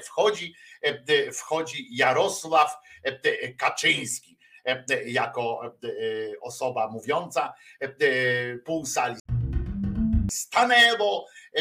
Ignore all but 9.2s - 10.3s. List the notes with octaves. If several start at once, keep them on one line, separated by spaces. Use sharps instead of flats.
A#2
C2
F4
G3
D#3
A3
G2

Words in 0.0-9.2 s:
wchodzi, e, wchodzi Jarosław e, Kaczyński jako osoba mówiąca, pół sali